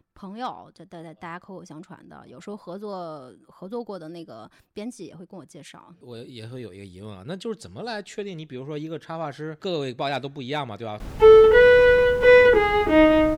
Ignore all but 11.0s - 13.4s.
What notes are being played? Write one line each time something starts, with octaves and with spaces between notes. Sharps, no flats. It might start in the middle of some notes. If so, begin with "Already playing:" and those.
A4
B4
B4
G#4
D#4